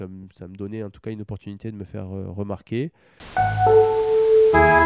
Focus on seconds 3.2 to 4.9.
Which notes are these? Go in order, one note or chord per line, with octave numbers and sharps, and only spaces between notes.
G#1 F#5
A4
D#2 E4 G#4